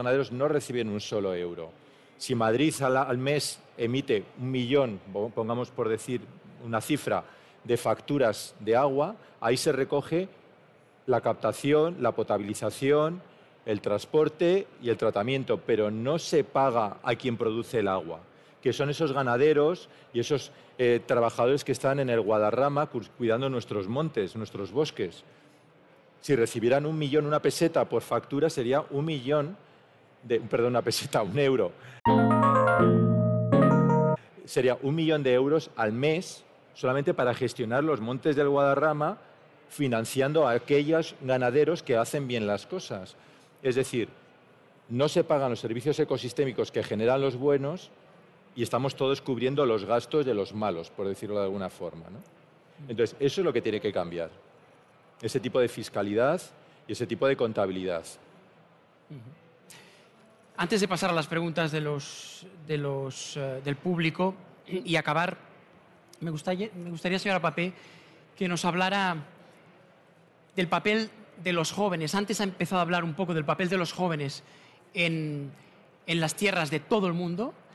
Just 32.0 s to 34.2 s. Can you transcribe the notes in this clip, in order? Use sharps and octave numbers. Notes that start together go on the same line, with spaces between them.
A#2 A3 C4 A#5
F5
D#5
C#5
C5
F5
A#2 F3 A3 D#5
C#3 F3 A3 C4 C#5
D#5
A#4
A#4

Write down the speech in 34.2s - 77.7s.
sería un millón de euros al mes solamente para gestionar los montes del Guadarrama financiando a aquellos ganaderos que hacen bien las cosas. Es decir, no se pagan los servicios ecosistémicos que generan los buenos y estamos todos cubriendo los gastos de los malos, por decirlo de alguna forma. Entonces, eso es lo que tiene que cambiar. Ese tipo de fiscalidad y ese tipo de contabilidad. Antes de pasar a las preguntas de los, eh, del público y acabar, me gustaría, me gustaría, señora Papé, que nos hablara del papel de los jóvenes. Antes ha empezado a hablar un poco del papel de los jóvenes en, las tierras de todo el mundo.